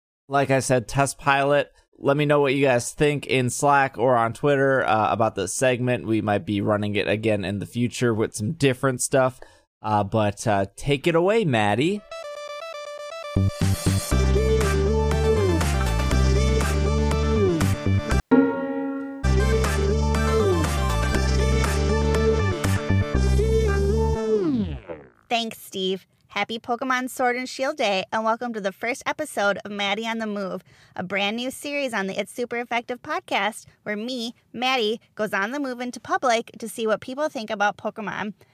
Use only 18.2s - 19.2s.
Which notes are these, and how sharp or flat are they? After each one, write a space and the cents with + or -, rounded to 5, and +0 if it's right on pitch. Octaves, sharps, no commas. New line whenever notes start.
C#4 -20 A#4 +0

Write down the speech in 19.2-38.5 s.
Thanks, Steve. Happy Pokemon Sword and Shield Day, and welcome to the first episode of Maddie on the Move, a brand new series on the It's Super Effective podcast where me, Maddie, goes on the move into public to see what people think about Pokemon.